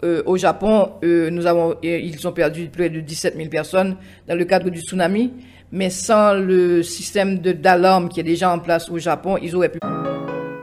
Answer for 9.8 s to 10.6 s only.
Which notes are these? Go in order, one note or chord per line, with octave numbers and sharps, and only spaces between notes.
D#2 C#3 E3 D#5
C#5
B4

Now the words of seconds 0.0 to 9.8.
Au Japon, euh, nous avons, ils ont perdu près de 17 000 personnes dans le cadre du tsunami mais sans le système d'alarme qui est déjà en place au Japon, ils auraient pu